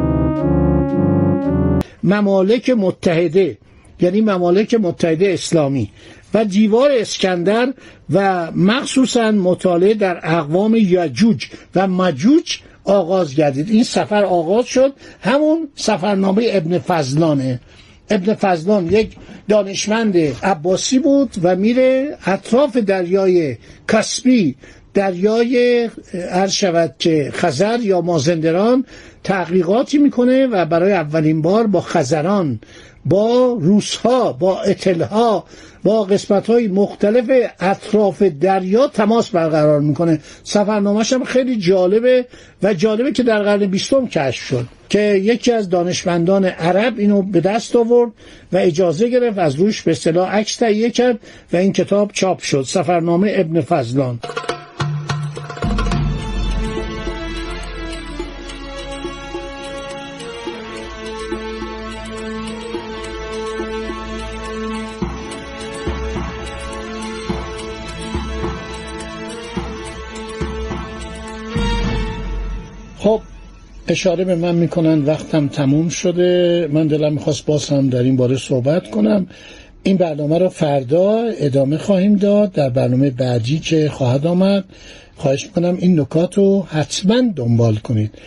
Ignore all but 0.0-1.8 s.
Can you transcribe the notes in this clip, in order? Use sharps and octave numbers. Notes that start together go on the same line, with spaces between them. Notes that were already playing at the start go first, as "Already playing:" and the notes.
Already playing: D2 C3 E3 D#4
D2 D3 F3 C#4
G2 D3 F3
E2 C#3 F#3 D4